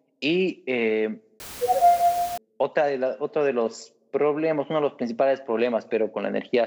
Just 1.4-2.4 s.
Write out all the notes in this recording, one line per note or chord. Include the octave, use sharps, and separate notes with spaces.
B4
F#5
C#5
F5